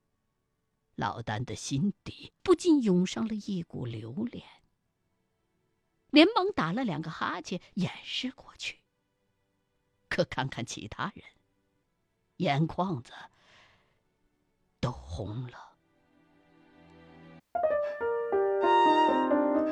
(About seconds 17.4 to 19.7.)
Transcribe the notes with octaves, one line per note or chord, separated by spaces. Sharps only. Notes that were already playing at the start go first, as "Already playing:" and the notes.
F5
D#5
D5
A#4
G4
F4 A#5
D#4
C4
D4
D#4